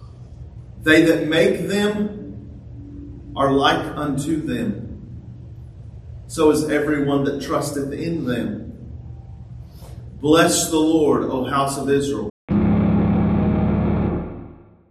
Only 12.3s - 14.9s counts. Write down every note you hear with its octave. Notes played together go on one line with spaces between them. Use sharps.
D#1 B1 G#2 F3